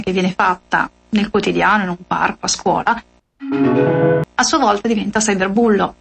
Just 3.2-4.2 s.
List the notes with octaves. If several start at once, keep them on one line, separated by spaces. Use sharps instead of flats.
C#4
C#3 C#4
B2 F#4
C#3 B4
E3
E3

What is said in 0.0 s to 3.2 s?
che viene fatta nel quotidiano, in un parco, a scuola,